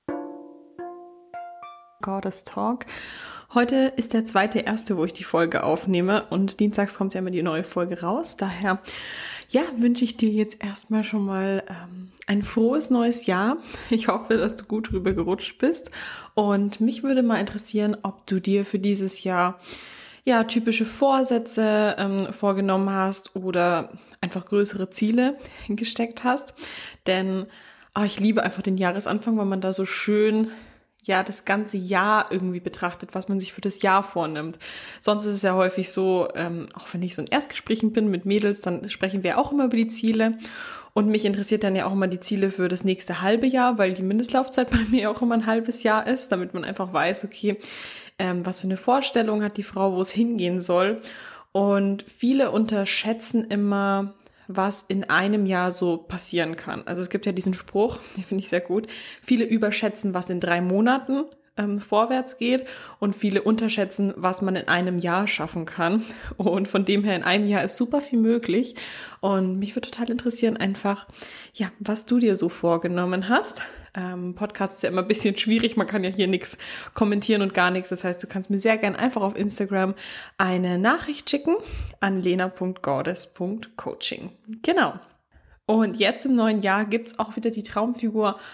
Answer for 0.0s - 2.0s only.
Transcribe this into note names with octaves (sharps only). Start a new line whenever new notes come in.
D4 E4 F4 B4 C#5
F4
F5
D6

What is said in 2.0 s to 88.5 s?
Goddess Talk. Heute ist der zweite erste, wo ich die Folge aufnehme und dienstags kommt ja immer die neue Folge raus. Daher, ja, wünsche ich dir jetzt erstmal schon mal ähm, ein frohes neues Jahr. Ich hoffe, dass du gut rüber gerutscht bist und mich würde mal interessieren, ob du dir für dieses Jahr ja, typische Vorsätze ähm, vorgenommen hast oder einfach größere Ziele gesteckt hast. Denn oh, ich liebe einfach den Jahresanfang, weil man da so schön ja das ganze Jahr irgendwie betrachtet, was man sich für das Jahr vornimmt. Sonst ist es ja häufig so, ähm, auch wenn ich so in Erstgesprächen bin mit Mädels, dann sprechen wir auch immer über die Ziele. Und mich interessiert dann ja auch immer die Ziele für das nächste halbe Jahr, weil die Mindestlaufzeit bei mir auch immer ein halbes Jahr ist, damit man einfach weiß, okay, ähm, was für eine Vorstellung hat die Frau, wo es hingehen soll. Und viele unterschätzen immer, was in einem Jahr so passieren kann. Also es gibt ja diesen Spruch, den finde ich sehr gut. Viele überschätzen, was in drei Monaten ähm, vorwärts geht und viele unterschätzen, was man in einem Jahr schaffen kann. Und von dem her in einem Jahr ist super viel möglich. Und mich würde total interessieren einfach, ja, was du dir so vorgenommen hast. Ähm, Podcast ist ja immer ein bisschen schwierig, man kann ja hier nichts kommentieren und gar nichts. Das heißt, du kannst mir sehr gern einfach auf Instagram eine Nachricht schicken an lena.gordes.coaching. Genau. Und jetzt im neuen Jahr gibt's auch wieder die Traumfigur